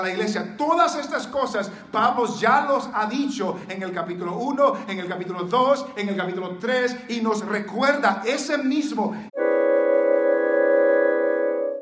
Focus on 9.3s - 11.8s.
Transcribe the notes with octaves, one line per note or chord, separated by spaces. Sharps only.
C4 D4 E4 G#4 B4 C#5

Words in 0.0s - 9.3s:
la iglesia. Todas estas cosas Pablo ya los ha dicho en el capítulo 1, en el capítulo 2, en el capítulo 3 y nos recuerda ese mismo